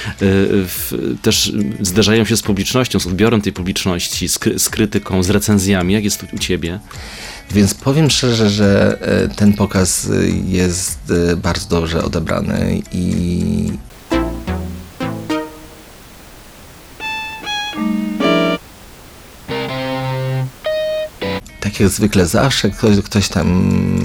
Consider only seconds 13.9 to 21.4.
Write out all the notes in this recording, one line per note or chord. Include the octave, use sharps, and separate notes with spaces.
A#1 C4 E4 A5
E2 F#3
A2 E3 C4
D#4 A#4 D#5
A5
G#5
G3 A3 D#4 D6
F3 C#4 D4 E4 G#4 A#4 D5
C3 A#4
C3 C5
D#5
F#2 B4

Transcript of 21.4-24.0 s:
tak jak zwykle zawsze ktoś, ktoś tam